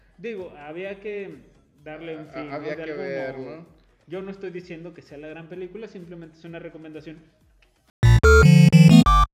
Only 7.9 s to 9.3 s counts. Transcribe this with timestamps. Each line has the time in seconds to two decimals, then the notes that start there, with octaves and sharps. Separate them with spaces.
8.03 A#1 A#2
8.23 D2 A4 F6
8.43 D3 F3
8.72 D#3 F3
8.89 E3 A3 B3
9.06 G1 D6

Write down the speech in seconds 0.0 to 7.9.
digo, había que darle un Ah, fin. ¿no? había De que ver, modo. ¿no? Yo no estoy diciendo que sea la gran película, simplemente es una recomendación